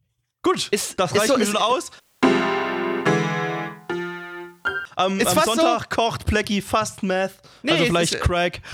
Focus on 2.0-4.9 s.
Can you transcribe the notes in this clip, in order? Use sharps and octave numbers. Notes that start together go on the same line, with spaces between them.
C2 C3 F3 G3 G#3 C4
D3 E3 G#3
F3
F6 G6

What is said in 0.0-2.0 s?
Gut, Ist- das reicht so- mir schon aus.